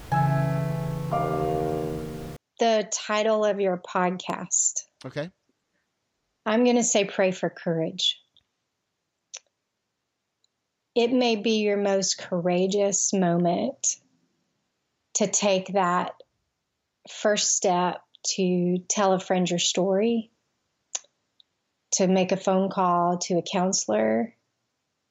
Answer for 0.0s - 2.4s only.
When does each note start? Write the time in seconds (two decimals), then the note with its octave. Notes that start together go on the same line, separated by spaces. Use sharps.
0.12 C#3 E3 A3 E5 G#5
1.11 D#2 F5 D6